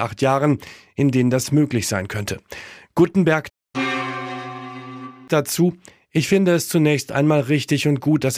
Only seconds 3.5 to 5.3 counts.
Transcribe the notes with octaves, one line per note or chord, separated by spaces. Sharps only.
B2 C4 F#4